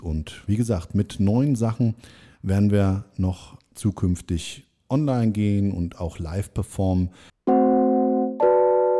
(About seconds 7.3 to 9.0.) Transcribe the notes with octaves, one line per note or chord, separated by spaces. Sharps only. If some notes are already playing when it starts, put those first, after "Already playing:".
A3 C4 F#4 C5 F#5
F#4 B4 D5 A5